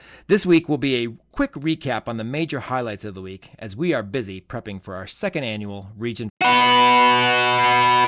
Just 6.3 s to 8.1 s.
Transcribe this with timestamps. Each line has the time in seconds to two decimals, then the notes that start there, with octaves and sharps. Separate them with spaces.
6.41 F#4 B4